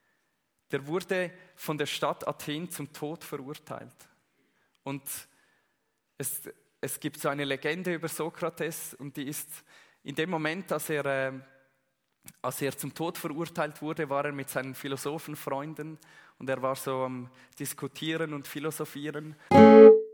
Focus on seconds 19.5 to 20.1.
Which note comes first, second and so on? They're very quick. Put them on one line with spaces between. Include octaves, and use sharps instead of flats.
G#4 C#4 A3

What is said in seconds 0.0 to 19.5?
Der wurde von der Stadt Athen zum Tod verurteilt. Und es, es gibt so eine Legende über Sokrates und die ist in dem Moment, als er, äh, als er zum Tod verurteilt wurde, war er mit seinen Philosophenfreunden und er war so am Diskutieren und Philosophieren.